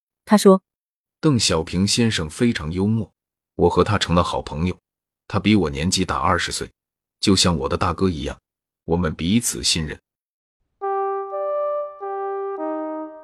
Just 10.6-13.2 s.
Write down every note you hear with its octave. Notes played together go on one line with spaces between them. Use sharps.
G4
D5
G4
D#4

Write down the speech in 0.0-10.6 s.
他说：“邓小平先生非常幽默，我和他成了好朋友。他比我年纪大二十岁，就像我的大哥一样，我们彼此信任。”